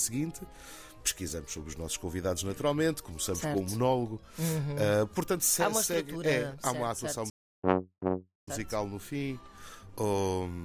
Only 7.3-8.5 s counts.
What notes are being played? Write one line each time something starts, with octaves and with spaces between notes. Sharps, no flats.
F#2
F#2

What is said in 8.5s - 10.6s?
musical no fim. Ou,